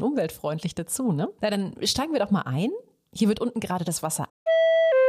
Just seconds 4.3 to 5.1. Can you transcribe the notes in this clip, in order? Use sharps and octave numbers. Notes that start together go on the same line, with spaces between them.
E5
C5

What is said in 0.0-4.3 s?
umweltfreundlich dazu, ne? Na, dann steigen wir doch mal ein. Hier wird unten gerade das Wasser